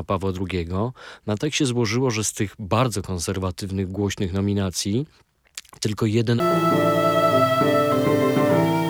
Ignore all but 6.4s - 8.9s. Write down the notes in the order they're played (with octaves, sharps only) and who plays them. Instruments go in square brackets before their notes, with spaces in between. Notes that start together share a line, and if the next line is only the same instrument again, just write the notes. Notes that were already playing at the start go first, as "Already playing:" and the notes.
Already playing: [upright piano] F3 [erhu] E5
[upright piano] E3
D3
C3
D3
[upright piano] C3 [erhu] C5
[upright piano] D3
C3
D3
[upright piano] E3 [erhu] A#4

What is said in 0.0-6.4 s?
Pawła II. No tak się złożyło, że z tych bardzo konserwatywnych, głośnych nominacji tylko jeden